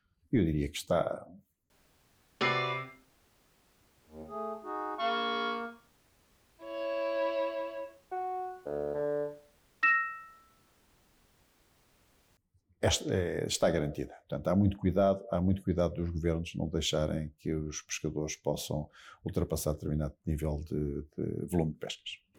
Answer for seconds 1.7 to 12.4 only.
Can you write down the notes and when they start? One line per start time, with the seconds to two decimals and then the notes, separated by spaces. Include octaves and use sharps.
2.41 C3 F#4 B4 D5 E6 C7
4.05 D#2
4.29 A3 G#4
4.64 D#4 F#4 G#4
5.00 A#3 F5 C#6
6.64 E4 C#5
8.11 F#4
8.66 D2
8.94 D3
9.83 E6 A#6 E7